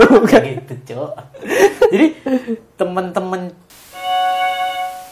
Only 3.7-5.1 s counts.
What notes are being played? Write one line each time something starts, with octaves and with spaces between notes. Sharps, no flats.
C#5 F#5